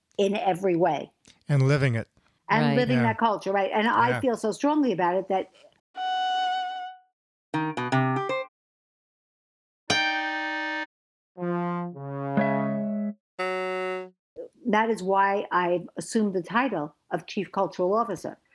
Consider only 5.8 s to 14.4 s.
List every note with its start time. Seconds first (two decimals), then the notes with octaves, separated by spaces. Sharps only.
5.98 F#5
7.54 D#3
7.77 B2
7.92 C3
8.16 G4
8.29 C5
9.90 D#4 D5 G5
11.39 F3
11.94 C#3
12.37 G#3 C#5 E5
13.39 F#3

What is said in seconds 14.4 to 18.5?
that is why I assumed the title of Chief Cultural Officer.